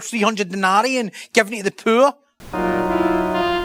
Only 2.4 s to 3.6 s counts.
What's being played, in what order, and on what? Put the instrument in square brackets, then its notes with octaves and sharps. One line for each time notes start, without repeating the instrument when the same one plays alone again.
[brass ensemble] A#2 G3 F4 [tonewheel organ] F#3 D#4
[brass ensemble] E4 F4
F4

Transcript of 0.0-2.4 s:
300 denarii and given to the poor?